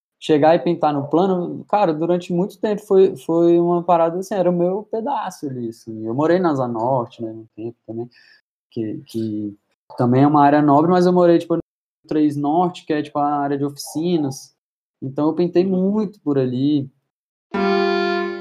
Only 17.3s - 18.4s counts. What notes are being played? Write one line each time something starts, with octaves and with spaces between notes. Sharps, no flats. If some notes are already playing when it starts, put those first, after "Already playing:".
G3 F4